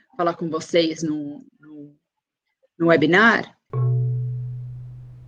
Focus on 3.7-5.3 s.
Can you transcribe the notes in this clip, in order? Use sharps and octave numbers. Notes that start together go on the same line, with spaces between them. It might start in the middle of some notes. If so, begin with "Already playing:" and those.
B2